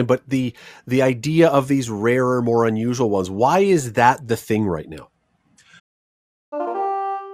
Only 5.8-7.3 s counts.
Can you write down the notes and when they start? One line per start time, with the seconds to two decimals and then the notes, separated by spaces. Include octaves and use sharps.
6.53 D4
6.60 F4
6.67 A#3
6.75 G4